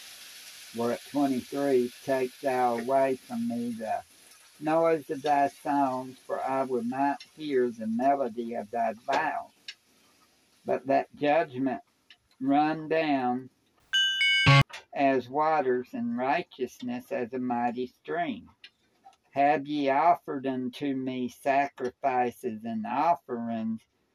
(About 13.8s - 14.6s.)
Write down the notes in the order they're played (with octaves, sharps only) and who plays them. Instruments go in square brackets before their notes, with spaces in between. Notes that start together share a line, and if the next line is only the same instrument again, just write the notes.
[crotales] G6 F#7
C#7
[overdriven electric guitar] C#3 [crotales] C#6 C7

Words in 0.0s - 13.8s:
We're at 23. Take thou away from me the noise of thy songs, for I will not hear the melody of thy vows. But that judgment run down